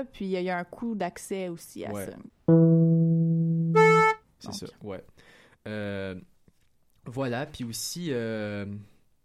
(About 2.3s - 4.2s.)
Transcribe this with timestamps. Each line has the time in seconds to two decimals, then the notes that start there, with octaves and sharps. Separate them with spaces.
2.48 E3
3.76 A4